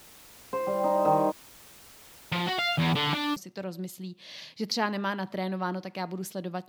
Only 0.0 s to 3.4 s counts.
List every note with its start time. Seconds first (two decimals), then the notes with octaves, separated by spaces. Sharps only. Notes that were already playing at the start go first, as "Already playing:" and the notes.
0.53 C5
0.67 G3
0.84 D#4
1.05 D#3
2.32 F3
2.47 F#4
2.59 F5
2.79 E2
2.95 D3
3.14 D4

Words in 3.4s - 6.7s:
si to rozmyslí, že třeba nemá natrénováno, tak já budu sledovat